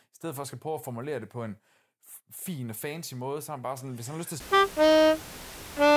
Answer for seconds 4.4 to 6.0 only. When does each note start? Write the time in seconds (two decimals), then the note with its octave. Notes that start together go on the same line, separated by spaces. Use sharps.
4.53 G4
4.79 D#4
5.79 D4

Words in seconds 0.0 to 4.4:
I stedet for at skal prøve at formulere det på en fin og fancy måde, så er han bare sådan, hvis han har lyst til at